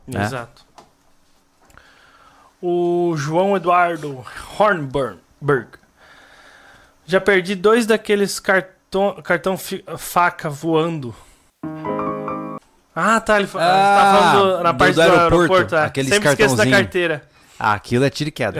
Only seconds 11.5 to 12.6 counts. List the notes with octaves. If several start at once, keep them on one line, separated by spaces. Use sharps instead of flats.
D#3
G#3 C4 B5
D6
D#3 C#6
G#3 C4 D6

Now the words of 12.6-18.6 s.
Ah, tá. Ele fa- Ah, tá falando do- na do- parte do do, aeroporto, aeroporto. é. aqueles Sempre esqueço da carteira. Ah, aquilo é tiro e queda.